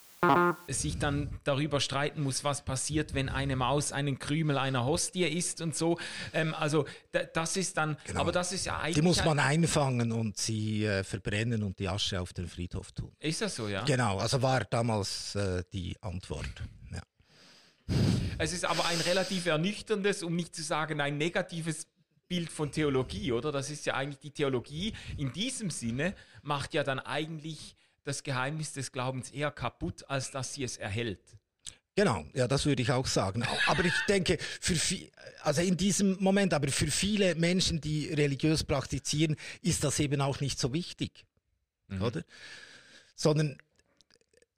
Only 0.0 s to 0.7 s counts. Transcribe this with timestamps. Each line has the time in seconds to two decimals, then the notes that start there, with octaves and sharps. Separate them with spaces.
0.23 F3
0.29 C#3
0.36 F3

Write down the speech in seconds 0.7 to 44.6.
äh sich dann darüber streiten muss, was passiert, wenn eine Maus einen Krümel einer Hostie isst und so. Ähm, also das ist dann, genau. aber das ist ja eigentlich... Die muss man einfangen und sie äh, verbrennen und die Asche auf den Friedhof tun. Ist das so, ja? Genau, also war damals äh, die Antwort. Es ist aber ein relativ ernüchterndes, um nicht zu sagen ein negatives Bild von Theologie, oder? Das ist ja eigentlich die Theologie in diesem Sinne macht ja dann eigentlich das Geheimnis des Glaubens eher kaputt, als dass sie es erhält. Genau, ja, das würde ich auch sagen. Aber ich denke, für viel, also in diesem Moment, aber für viele Menschen, die religiös praktizieren, ist das eben auch nicht so wichtig, mhm. oder? Sondern